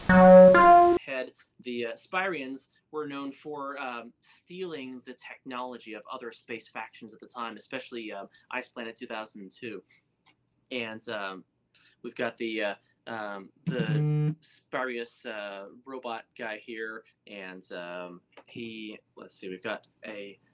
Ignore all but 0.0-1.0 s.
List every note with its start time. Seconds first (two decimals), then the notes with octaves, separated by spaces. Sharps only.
0.09 F#3
0.54 F4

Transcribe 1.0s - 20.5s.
head. The uh, Spirians were known for um, stealing the technology of other space factions at the time, especially uh, Ice Planet 2002. And um, we've got the uh, um, the Spyrius uh, robot guy here, and um, he let's see, we've got a,